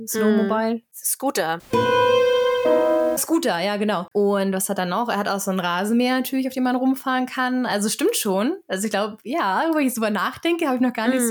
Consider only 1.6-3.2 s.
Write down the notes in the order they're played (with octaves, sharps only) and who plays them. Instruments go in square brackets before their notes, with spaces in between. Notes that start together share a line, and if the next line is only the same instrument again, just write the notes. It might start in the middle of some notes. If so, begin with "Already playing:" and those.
[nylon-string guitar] B4 [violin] C5
[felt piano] B3 D#4 E4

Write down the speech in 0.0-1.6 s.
Snowmobile? Mm. Scooter.